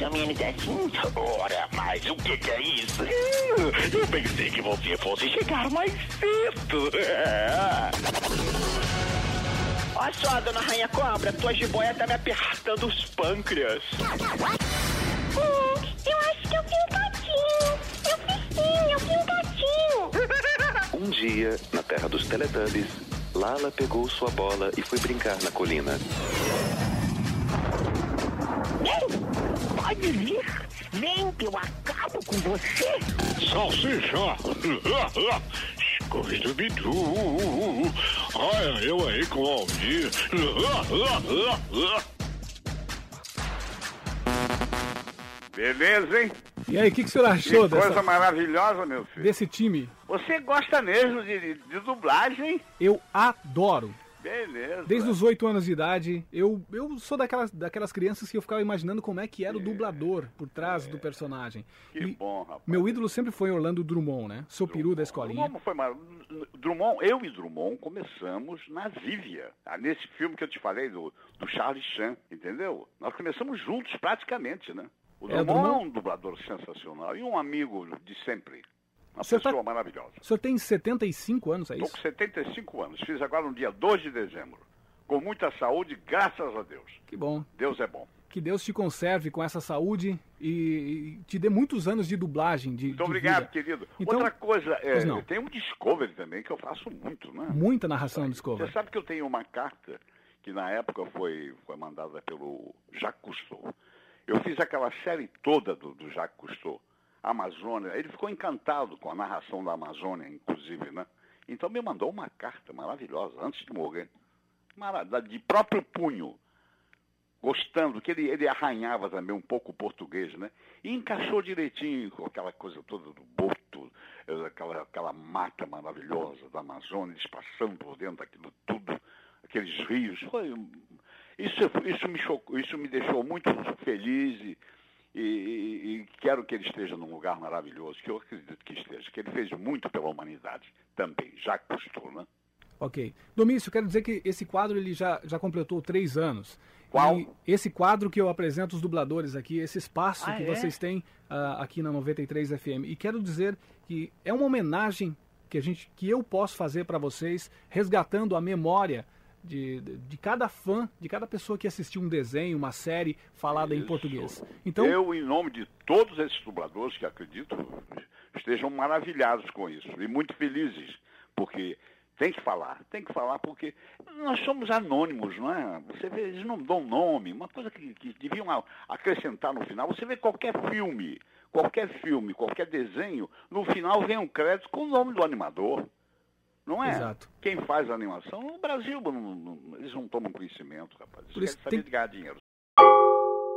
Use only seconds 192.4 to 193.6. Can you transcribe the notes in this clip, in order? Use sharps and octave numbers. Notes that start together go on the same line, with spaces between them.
F#4 G#4 C5 G#5 D6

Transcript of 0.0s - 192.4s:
ou menos assim. Ora, mas o que que é isso? Eu pensei que você fosse chegar mais cedo. Olha só, dona Rainha Cobra, tua jiboia tá me apertando os pâncreas. Hum, eu acho que eu vi um gatinho. Eu vi sim, eu vi um gatinho. Um dia, na terra dos Teletubbies, Lala pegou sua bola e foi brincar na colina. Vem, pode vir. Vem que eu acabo com você. Salsicha! Scooby-Doo! Olha, eu aí com o Aldir! Beleza, hein? E aí, o que, que o senhor achou Que coisa dessa, maravilhosa, meu filho. desse time? Você gosta mesmo de, de, de dublagem? Eu adoro. Beleza. Desde os 8 anos de idade, eu, eu sou daquelas, daquelas crianças que eu ficava imaginando como é que era o dublador por trás do personagem. Que E bom, rapaz. Meu ídolo sempre foi Orlando Drummond, né? Sou peru da escolinha. Drummond foi mar... Drummond, eu e Drummond começamos na Zívia, ah, nesse filme que eu te falei do, do Charlie Chan, entendeu? Nós começamos juntos praticamente, né? O É, Drummond é Drummond- um dublador sensacional e um amigo de sempre. Uma tá- pessoa maravilhosa. O senhor tem 75 anos, é Estou isso? com 75 anos, fiz agora no dia 2 de dezembro. Com muita saúde, graças a Deus. Que bom. Deus é bom. Que Deus te conserve com essa saúde e, e te dê muitos anos de dublagem. De, Muito de obrigado, vida. querido. Então- Outra coisa, é, tem um Discovery também que eu faço muito, né? Muita narração Discovery. Você sabe que eu tenho uma carta que na época foi, foi mandada pelo Jacques Cousteau. Eu fiz aquela série toda do, do Jacques Cousteau, Amazônia. Ele ficou encantado com a narração da Amazônia, inclusive, né? Então me mandou uma carta maravilhosa, antes de morrer. De próprio punho. Gostando, que ele, ele arranhava também um pouco o português, né? E encaixou direitinho com aquela coisa toda do boto, eh, aquela, aquela mata maravilhosa da Amazônia, eles passando por dentro daquilo tudo, aqueles rios. Foi, isso, isso, me chocou, isso me deixou muito feliz e, e- e- e quero que ele esteja num lugar maravilhoso, que eu acredito que esteja, que ele fez muito pela humanidade também, já custou, né? Ok. Domício, quero dizer que esse quadro ele já, já completou três anos. Qual? E esse quadro que eu apresento os dubladores aqui, esse espaço Ah, que é? vocês têm ah, aqui na 93 FM. E quero dizer que é uma homenagem que, a gente, que eu posso fazer para vocês, resgatando a memória de, de, cada fã, de cada pessoa que assistiu um desenho, uma série falada em português. Então, Eu, em nome de todos esses dubladores que acredito estejam maravilhados com isso e muito felizes, porque tem que falar, tem que falar, porque nós somos anônimos, não é? Você vê, eles não dão nome, uma coisa que, que deviam acrescentar no final. Você vê qualquer filme, qualquer filme, qualquer desenho, no final vem um crédito com o nome do animador. Não é? Exato. Quem faz animação, no Brasil, não- não- eles não tomam conhecimento, rapaz. Eles Por isso tem- de ganhar dinheiro